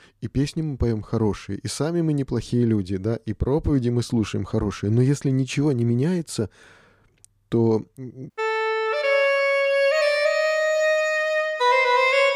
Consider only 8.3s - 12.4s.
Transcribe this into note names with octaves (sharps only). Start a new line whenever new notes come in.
A4
D5
C#5
D#5
D5
D#5
B4
C5
B4
C5
C#5